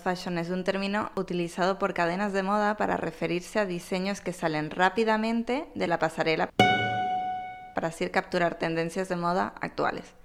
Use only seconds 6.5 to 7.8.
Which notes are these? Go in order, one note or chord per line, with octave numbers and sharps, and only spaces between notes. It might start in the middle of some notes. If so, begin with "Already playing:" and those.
F#5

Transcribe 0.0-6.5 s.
fashion es un término utilizado por cadenas de moda para referirse a diseños que salen rápidamente de la pasarela